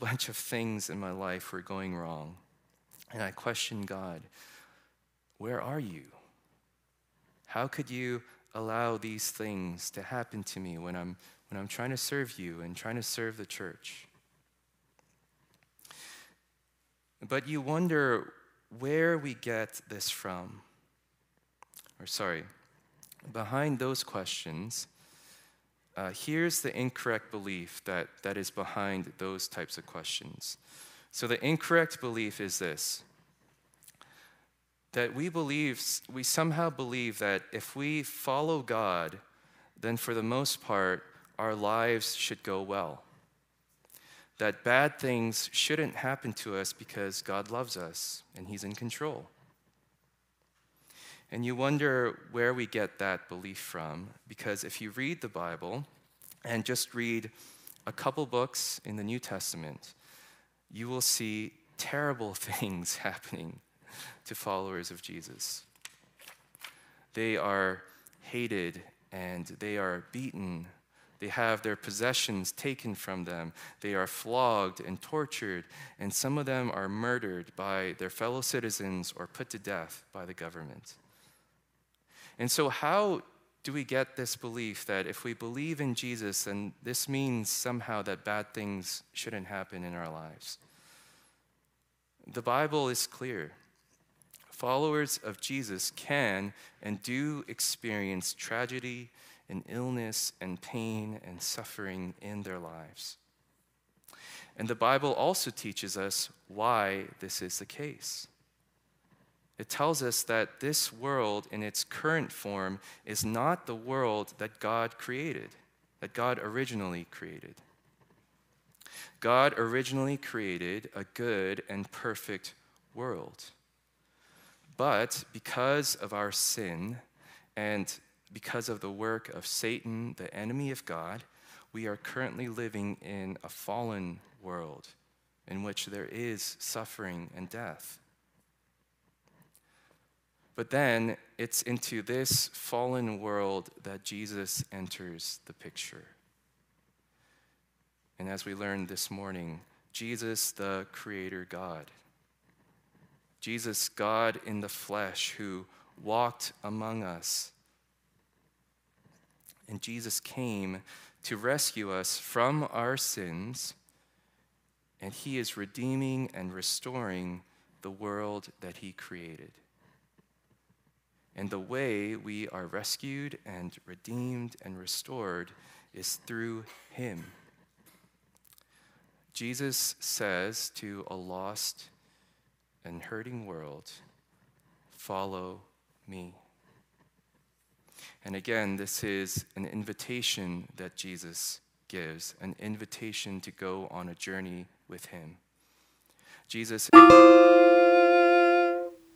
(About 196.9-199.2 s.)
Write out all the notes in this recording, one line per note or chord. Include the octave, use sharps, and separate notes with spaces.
E4 F4 D6 D#6
C5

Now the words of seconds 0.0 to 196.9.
bunch of things in my life were going wrong. And I questioned God where are you? How could you allow these things to happen to me when I'm, when I'm trying to serve you and trying to serve the church? But you wonder where we get this from. Or, sorry, behind those questions, uh, here's the incorrect belief that, that is behind those types of questions. So, the incorrect belief is this that we believe, we somehow believe that if we follow God, then for the most part, our lives should go well. That bad things shouldn't happen to us because God loves us and He's in control. And you wonder where we get that belief from, because if you read the Bible and just read a couple books in the New Testament, you will see terrible things happening to followers of Jesus. They are hated and they are beaten. They have their possessions taken from them. They are flogged and tortured, and some of them are murdered by their fellow citizens or put to death by the government. And so, how do we get this belief that if we believe in Jesus, then this means somehow that bad things shouldn't happen in our lives? The Bible is clear. Followers of Jesus can and do experience tragedy and illness and pain and suffering in their lives. And the Bible also teaches us why this is the case. It tells us that this world in its current form is not the world that God created, that God originally created. God originally created a good and perfect world. But because of our sin and because of the work of Satan, the enemy of God, we are currently living in a fallen world in which there is suffering and death. But then it's into this fallen world that Jesus enters the picture. And as we learned this morning, Jesus, the Creator God, Jesus, God in the flesh, who walked among us and Jesus came to rescue us from our sins, and He is redeeming and restoring the world that He created. And the way we are rescued and redeemed and restored is through Him. Jesus says to a lost and hurting world, Follow me. And again, this is an invitation that Jesus gives, an invitation to go on a journey with him. Jesus